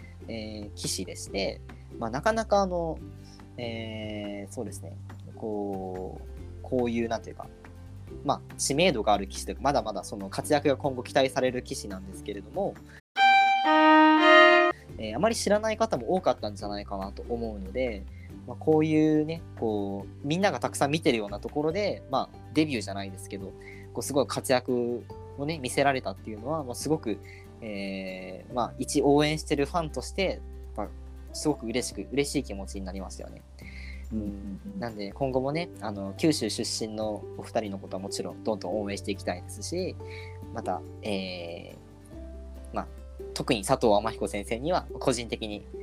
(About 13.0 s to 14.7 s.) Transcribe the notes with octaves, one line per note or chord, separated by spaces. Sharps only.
G5
D#4
F4 D#5